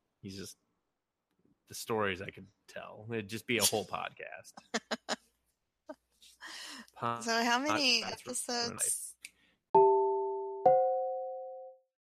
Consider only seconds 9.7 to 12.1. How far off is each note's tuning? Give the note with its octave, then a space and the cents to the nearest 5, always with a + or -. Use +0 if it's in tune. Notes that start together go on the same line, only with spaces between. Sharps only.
G4 +0 E5 +20 A5 +15
C5 +0 F#5 +0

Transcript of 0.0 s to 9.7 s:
he's just the stories I could tell. It'd just be a whole podcast. Po- So how many episodes?